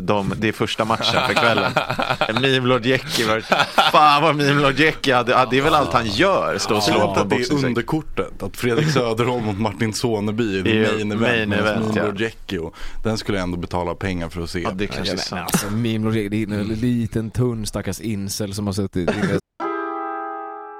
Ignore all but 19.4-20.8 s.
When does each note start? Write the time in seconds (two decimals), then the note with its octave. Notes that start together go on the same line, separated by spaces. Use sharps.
19.60 E4 G4 G#4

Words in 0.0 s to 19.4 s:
de, det är första matchen för kvällen. Meme Lord var, fan vad Meme Lord Jackie hade, ja, det är väl allt han gör, stå och slå tror på en att det är underkortet. Att Fredrik Söderholm mot Martin Soneby i I main event. main med event, Mimlo ja. Jackie och Den skulle jag ändå betala pengar för att se. Ja, det kanske är sant. alltså meme lord Jackie, det är en liten tunn stackars incel som har suttit inne,